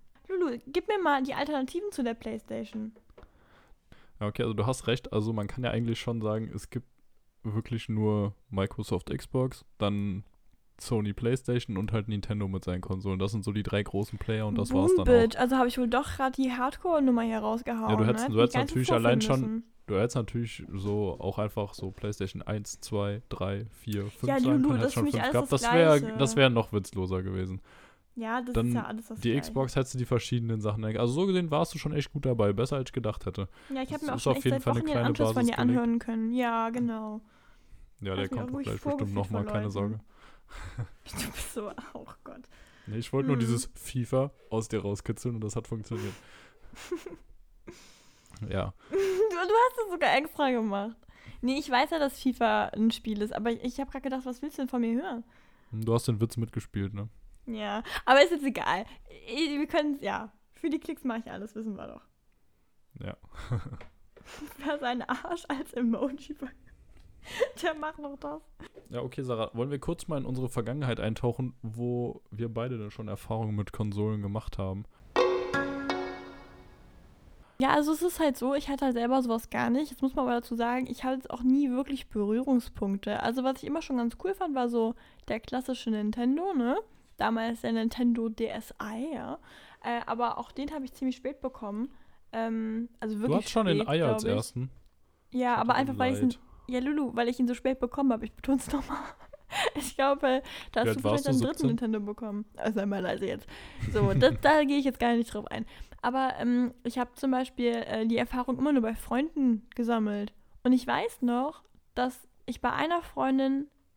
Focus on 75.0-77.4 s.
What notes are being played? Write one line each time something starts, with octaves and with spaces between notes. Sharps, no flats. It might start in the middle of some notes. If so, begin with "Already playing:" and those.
F#4 B4 C5
C#4
F#4